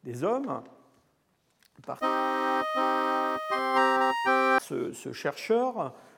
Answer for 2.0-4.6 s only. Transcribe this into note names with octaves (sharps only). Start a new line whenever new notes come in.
C4 D#4 G4 D#5
C4 D#4 G4
C4 G4 C6
A#5
A#5
C4 G4 G5